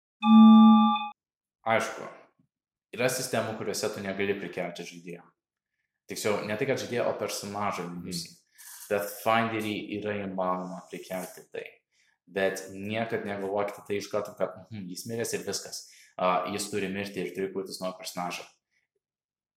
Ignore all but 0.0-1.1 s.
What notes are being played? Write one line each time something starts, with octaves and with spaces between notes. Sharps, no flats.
A3 G#5 D6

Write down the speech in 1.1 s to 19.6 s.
aišku, yra sistemų, kuriuose tu negali prikelti žaidėjo. Tiksliau, ne tai, kad žaidėjo, o personažą. Mm. Bet Finderį yra įmanoma prikelti tai bet niekad negalvokite tai iš karto, kad mm, jis miręs ir viskas. Uh, jis turi mirti ir turi kurtis nuo personažą.